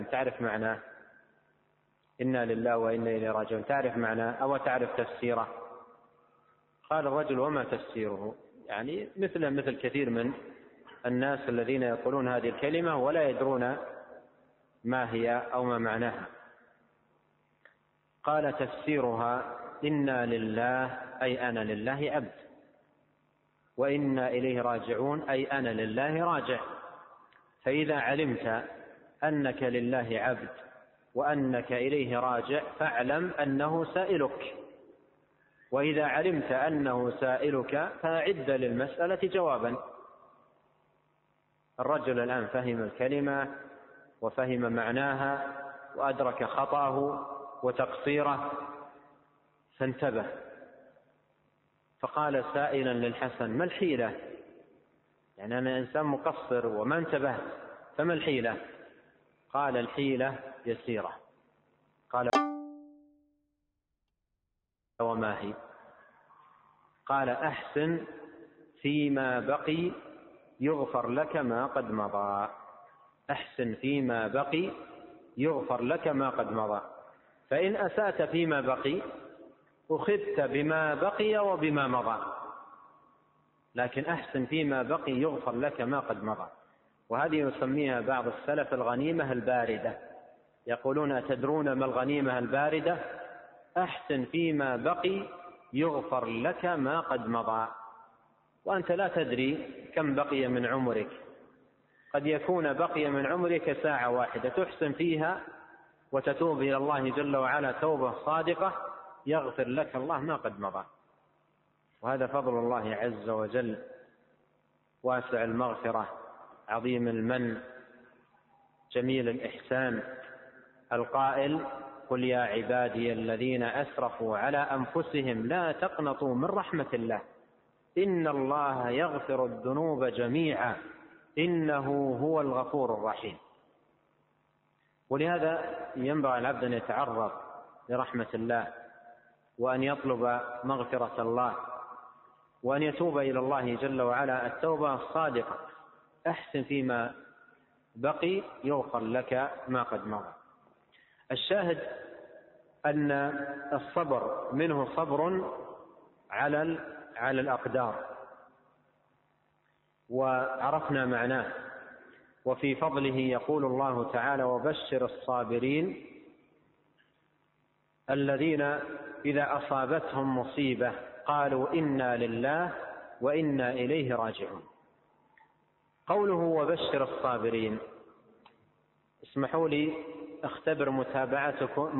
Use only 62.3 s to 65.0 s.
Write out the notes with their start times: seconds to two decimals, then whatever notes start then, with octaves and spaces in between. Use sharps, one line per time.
62.33 D4 G5